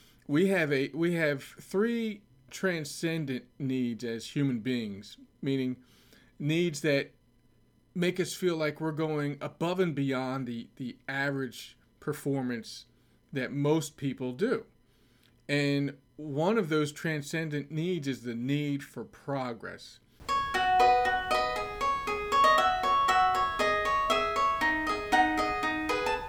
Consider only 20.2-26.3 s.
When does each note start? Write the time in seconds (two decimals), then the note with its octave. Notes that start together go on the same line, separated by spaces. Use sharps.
20.29 C#5
20.54 F#4 F#5
20.80 B4 D#5
21.05 F#4
21.31 B4 D#5
21.56 G#4
21.81 C#5
22.07 G#4
22.32 C#5
22.44 D#5
22.58 F#4 E5
22.83 C#5
23.08 F#4 E5
23.35 C#5
23.59 G#4 D#5
23.85 C#5
24.10 G#4 E5
24.36 C#5
24.61 D#4
24.87 G#4 D#5
25.12 D#4 F#5
25.37 G#4 D#5
25.63 D#4
25.89 G#4 B4
26.06 A5